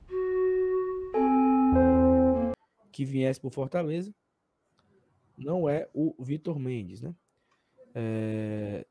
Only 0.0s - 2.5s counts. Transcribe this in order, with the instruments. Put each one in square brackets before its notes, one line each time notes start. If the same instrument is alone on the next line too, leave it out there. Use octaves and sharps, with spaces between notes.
[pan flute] F#4
[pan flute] C4 [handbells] A4 G#5
[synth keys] E2 C5
[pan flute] A#3